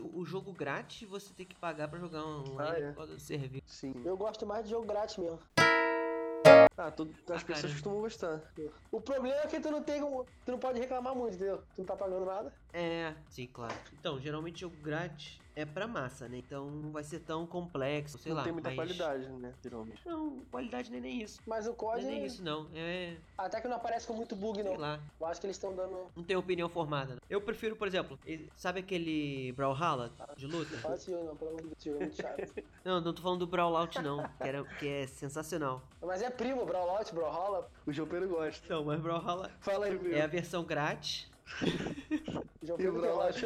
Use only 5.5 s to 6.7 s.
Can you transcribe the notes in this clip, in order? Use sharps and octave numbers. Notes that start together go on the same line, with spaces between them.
E4 A#4
A#2 A#3 C#4 D#5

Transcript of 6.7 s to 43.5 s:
Ah, todo, as Ah, pessoas cara. costumam gostar. O problema é que tu não tem como. Tu não pode reclamar muito, entendeu? Tu não tá pagando nada. É, sim, claro. Então, geralmente jogo grátis é pra massa, né? Então não vai ser tão complexo, sei não lá. tem muita mas- qualidade, né? Geralmente. Não, qualidade nem nem isso. Mas o Não COD. é nem isso, não. É, Até que não aparece com muito bug, sei não. lá. Eu acho que eles estão dando. Não tenho opinião formada. não. Eu prefiro, por exemplo, sabe aquele Brawlhalla de luta? Fala esse jogo, não, pelo amor de Deus, é muito chato. Não, não tô falando do Brawlout, não. Que, era, que é sensacional. Mas é primo, Brawlout, Brawlhalla. O João Pedro gosta. Não, mas Brawlhalla Fala aí, meu. é a versão grátis. João o Pedro que Brawlhalla gosta.